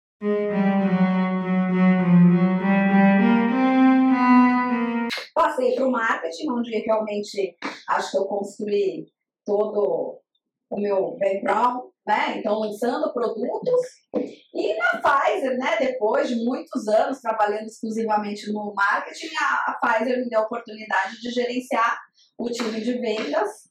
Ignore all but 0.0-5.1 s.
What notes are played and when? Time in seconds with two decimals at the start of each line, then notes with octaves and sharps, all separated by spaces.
0.22 G#3
0.52 G3
0.82 F#3
1.42 F#3
1.71 F#3
2.01 F3
2.31 F#3
2.61 G3
2.91 G3
3.20 A#3
3.50 C4
4.10 B3
4.70 A#3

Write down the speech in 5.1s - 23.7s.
Passei para o marketing, onde realmente acho que eu construí todo o meu background, né? Então, lançando produtos. E na Pfizer, né? Depois de muitos anos trabalhando exclusivamente no marketing, a, a Pfizer me deu a oportunidade de gerenciar o time de vendas,